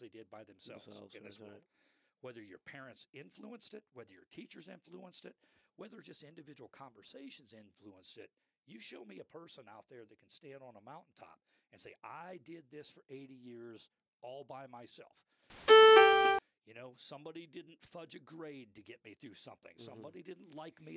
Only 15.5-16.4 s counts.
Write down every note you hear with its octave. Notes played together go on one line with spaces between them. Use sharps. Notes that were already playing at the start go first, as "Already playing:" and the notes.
A4
G4